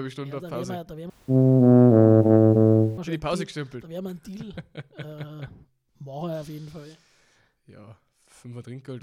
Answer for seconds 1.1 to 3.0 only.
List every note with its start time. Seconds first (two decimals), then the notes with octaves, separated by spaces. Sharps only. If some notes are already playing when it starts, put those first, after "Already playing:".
1.29 C3
1.60 B2
1.91 A2
2.24 A2
2.55 A2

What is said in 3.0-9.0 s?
wir Schon die Pause gestempelt. da werden wir einen Deal äh, machen auf jeden Fall. Ja, fünfer Trinkgeld